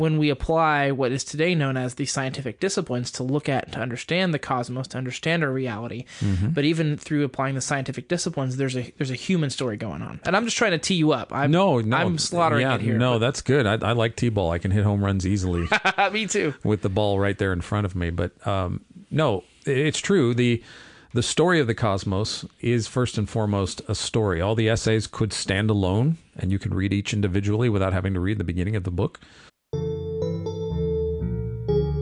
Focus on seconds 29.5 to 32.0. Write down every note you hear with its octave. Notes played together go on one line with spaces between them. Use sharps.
F2 C#3 E3 A4
G2 E3 B4
A4
D#2 C#3 E3
C2 A#2 F3
D2 D3 F3 G#4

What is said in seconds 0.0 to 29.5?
when we apply what is today known as the scientific disciplines to look at to understand the cosmos to understand our reality Mm-hmm. but even through applying the scientific disciplines, there's a there's a human story going on and i'm just trying to tee you up i'm No, no. i'm slaughtering yeah, it here No, that's good. I, I like T-ball. I can hit home runs easily. me too with the ball right there in front of me. But um, no, it's true. the The story of the cosmos is first and foremost a story. All the essays could stand alone, and you can read each individually without having to read the beginning of the book.